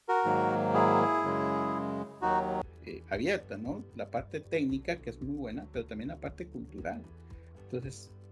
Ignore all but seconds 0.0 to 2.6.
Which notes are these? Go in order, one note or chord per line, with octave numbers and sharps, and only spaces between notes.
F#4 A#4
G#2 D#3 F#3 A#3
E4 G#4
F#2 C#3 G#3
D#2 D#3 F#3 D#4 F#4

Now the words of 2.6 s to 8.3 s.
eh, abierta, ¿no? La parte técnica, que es muy buena, pero también la parte cultural. Entonces,